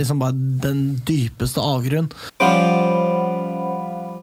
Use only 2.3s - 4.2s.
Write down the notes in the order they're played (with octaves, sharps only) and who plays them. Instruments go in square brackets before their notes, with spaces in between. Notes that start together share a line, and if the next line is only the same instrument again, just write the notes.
[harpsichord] F3 G3 D6 [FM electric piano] C#4 C5 [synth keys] F5 F#5 B5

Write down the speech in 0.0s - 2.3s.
liksom bare den dypeste avgrunn.